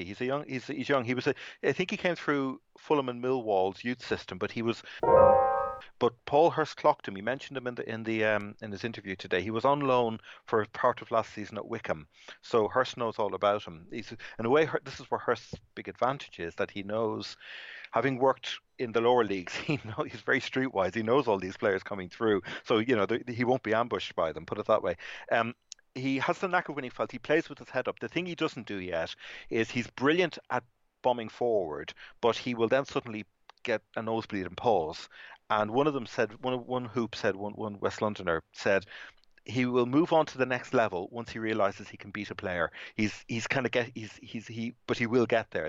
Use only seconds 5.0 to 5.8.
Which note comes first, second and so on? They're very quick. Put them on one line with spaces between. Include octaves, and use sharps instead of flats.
A#4 C5 C#5 D#6 G5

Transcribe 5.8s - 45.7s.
But Paul Hurst clocked him. He mentioned him in the in the um, in his interview today. He was on loan for part of last season at Wycombe, so Hurst knows all about him. He's in a way. This is where Hurst's big advantage is that he knows, having worked in the lower leagues, he know he's very streetwise. He knows all these players coming through, so you know the, he won't be ambushed by them. Put it that way. Um, he has the knack of winning fouls. He plays with his head up. The thing he doesn't do yet is he's brilliant at bombing forward, but he will then suddenly get a nosebleed and pause. And one of them said, one one hoop said, one one West Londoner said, he will move on to the next level once he realizes he can beat a player. He's he's kind of get he's he's he, but he will get there.